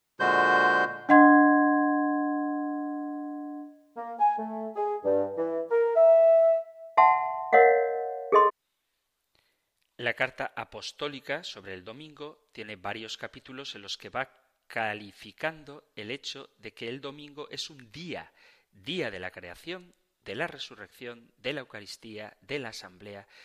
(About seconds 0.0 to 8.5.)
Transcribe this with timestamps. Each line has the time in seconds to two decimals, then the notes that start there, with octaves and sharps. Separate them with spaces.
0.20 A#2 D3 G#3 F#4 C5 G6
1.09 D4 D#5 F#5 C6 G#6
3.97 A#3
4.19 G#5
4.38 A3
4.76 G#4
5.05 G2
5.37 E3
5.71 A#4
5.95 E5
6.97 E5 F#5 A5 C6
7.53 A#4 C#5 D#5 F5 F#5
8.32 G#4 A4 D#5 C6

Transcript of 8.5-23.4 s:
La carta apostólica sobre el domingo tiene varios capítulos en los que va calificando el hecho de que el domingo es un día, día de la creación, de la resurrección, de la Eucaristía, de la Asamblea.